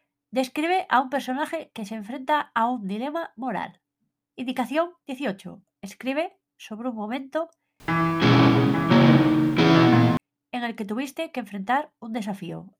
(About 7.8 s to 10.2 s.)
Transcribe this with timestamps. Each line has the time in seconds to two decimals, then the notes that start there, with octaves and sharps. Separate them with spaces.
7.88 E3
8.22 B2 G#3 C#4 E4 G#4
8.56 C#3
8.74 E3
8.90 C#3 E3 F#3 A#3
9.08 D#3
9.58 C#3 E3 B3 E4
9.75 B2
9.93 A#2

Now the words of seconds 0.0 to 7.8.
Describe a un personaje que se enfrenta a un dilema moral. Indicación 18. Escribe sobre un momento